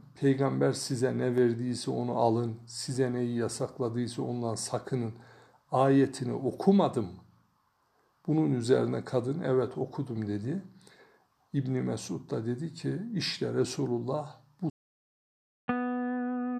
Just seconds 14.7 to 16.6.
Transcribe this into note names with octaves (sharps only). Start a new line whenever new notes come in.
B3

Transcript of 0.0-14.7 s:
peygamber size ne verdiyse onu alın, size neyi yasakladıysa ondan sakının ayetini okumadım. Bunun üzerine kadın evet okudum dedi. İbni Mesud da dedi ki işte Resulullah bu